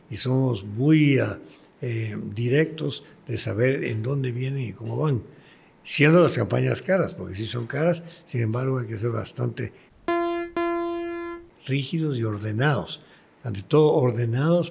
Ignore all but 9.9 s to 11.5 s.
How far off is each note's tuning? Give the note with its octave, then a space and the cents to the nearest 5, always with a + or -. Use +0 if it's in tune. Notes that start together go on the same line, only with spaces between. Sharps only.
F4 -35
F4 -40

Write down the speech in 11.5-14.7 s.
rígidos y ordenados, ante todo ordenados